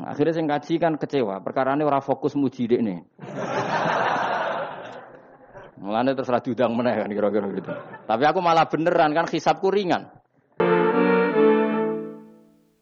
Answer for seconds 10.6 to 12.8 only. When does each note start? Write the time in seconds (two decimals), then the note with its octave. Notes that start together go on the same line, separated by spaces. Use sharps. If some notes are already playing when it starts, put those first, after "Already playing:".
Already playing: D3 F3 A#3 D4 A4
10.92 F#3 B3 D4 A#4
11.32 E3 A3 D4 A4